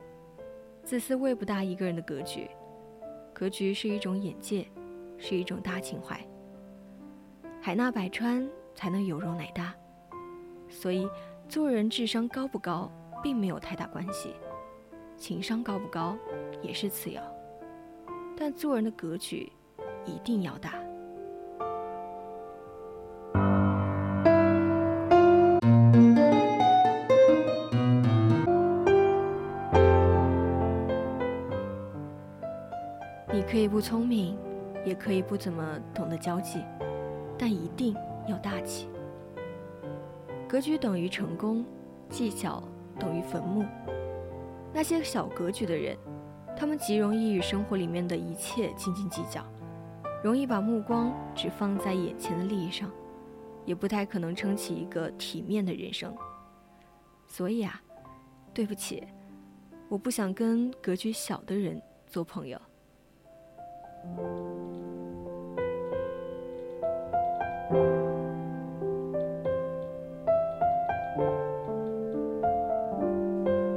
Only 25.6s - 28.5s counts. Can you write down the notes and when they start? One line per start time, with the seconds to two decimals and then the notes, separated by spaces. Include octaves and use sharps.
25.62 A#2
25.93 A#3
26.16 D4
26.32 G#4
26.60 F#5
26.85 A4
27.10 C5
27.28 D#4
27.47 D#5
27.72 B2
28.03 A2
28.30 D#3